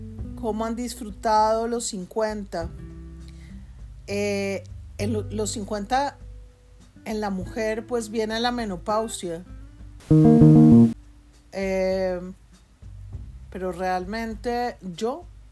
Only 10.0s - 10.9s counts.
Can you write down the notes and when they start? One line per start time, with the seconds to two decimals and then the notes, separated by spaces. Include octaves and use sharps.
10.11 D#3
10.25 A#3
10.41 D#3
10.55 A#3
10.72 A#2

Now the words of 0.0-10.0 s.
cómo han disfrutado los 50. Eh, los 50 en la mujer pues viene la menopausia.